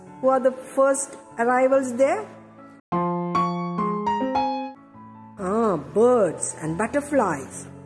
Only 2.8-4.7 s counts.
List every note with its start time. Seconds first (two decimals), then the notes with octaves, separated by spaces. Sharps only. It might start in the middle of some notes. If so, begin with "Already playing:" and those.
2.92 F3 C6
3.35 F3 C#6
3.78 G#3 C6
4.06 A#5
4.20 C4
4.35 G#5